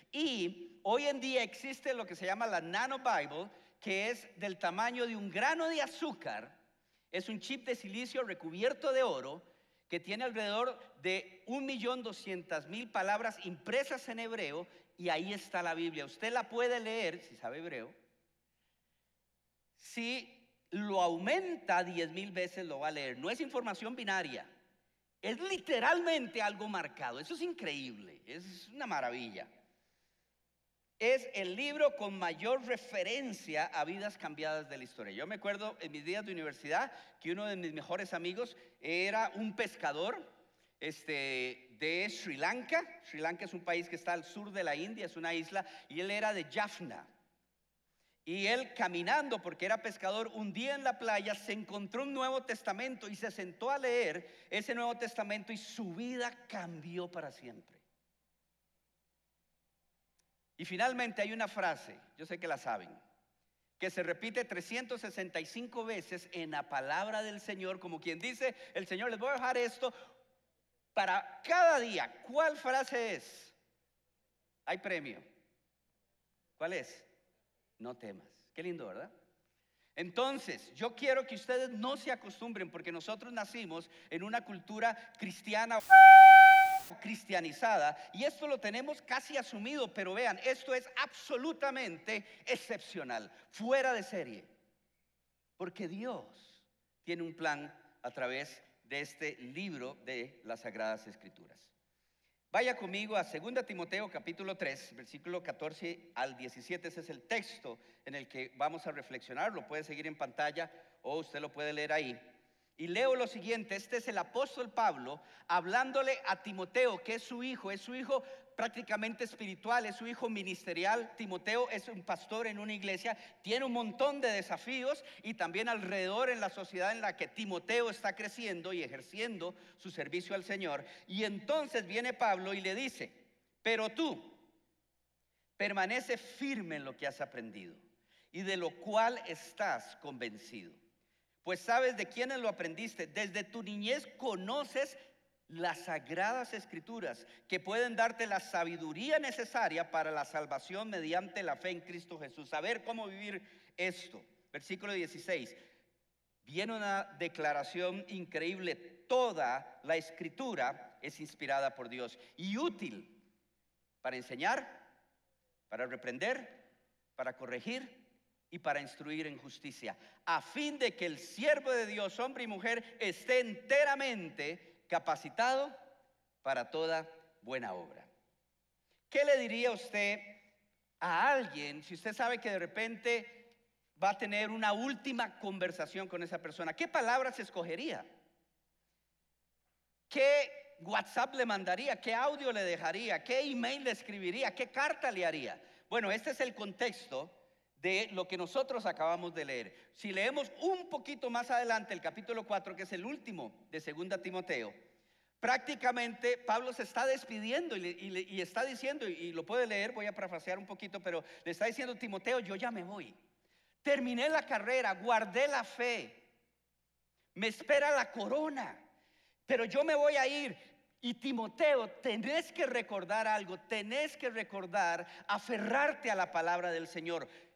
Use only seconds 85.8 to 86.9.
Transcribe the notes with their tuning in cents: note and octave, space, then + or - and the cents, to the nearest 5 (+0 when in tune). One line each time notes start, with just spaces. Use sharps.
G5 -35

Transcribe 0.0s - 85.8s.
y hoy en día existe lo que se llama la Nano Bible, que es del tamaño de un grano de azúcar es un chip de silicio recubierto de oro que tiene alrededor de 1.200.000 palabras impresas en hebreo y ahí está la Biblia. Usted la puede leer, si sabe hebreo. Si lo aumenta 10.000 veces, lo va a leer. No es información binaria, es literalmente algo marcado. Eso es increíble, es una maravilla es el libro con mayor referencia a vidas cambiadas de la historia. Yo me acuerdo en mis días de universidad que uno de mis mejores amigos era un pescador este, de Sri Lanka. Sri Lanka es un país que está al sur de la India, es una isla, y él era de Jaffna. Y él caminando, porque era pescador, un día en la playa se encontró un Nuevo Testamento y se sentó a leer ese Nuevo Testamento y su vida cambió para siempre. Y finalmente hay una frase, yo sé que la saben, que se repite 365 veces en la palabra del Señor, como quien dice, el Señor les voy a dejar esto para cada día. ¿Cuál frase es? Hay premio. ¿Cuál es? No temas. Qué lindo, ¿verdad? Entonces, yo quiero que ustedes no se acostumbren porque nosotros nacimos en una cultura cristiana